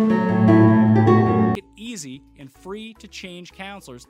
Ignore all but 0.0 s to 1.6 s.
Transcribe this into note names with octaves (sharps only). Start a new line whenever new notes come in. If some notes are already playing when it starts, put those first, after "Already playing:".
Already playing: A3
F#3
A2
A2 E4
A2
A2
G4
A3 F#4
F#2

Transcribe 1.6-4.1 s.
it easy and free to change counselors